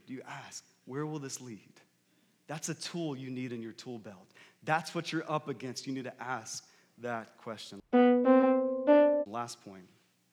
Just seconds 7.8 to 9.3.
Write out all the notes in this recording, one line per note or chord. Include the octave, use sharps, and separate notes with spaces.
B3
C4
D4